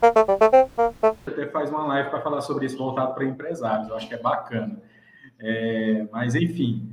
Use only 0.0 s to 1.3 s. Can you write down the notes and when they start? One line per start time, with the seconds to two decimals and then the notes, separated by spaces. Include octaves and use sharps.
0.03 A#3
0.16 A3
0.28 G3
0.41 A3
0.53 C4
0.78 A#3
1.03 A3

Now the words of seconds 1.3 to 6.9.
até faz uma live para falar sobre isso voltado para empresários. Eu acho que é bacana. É, mas enfim,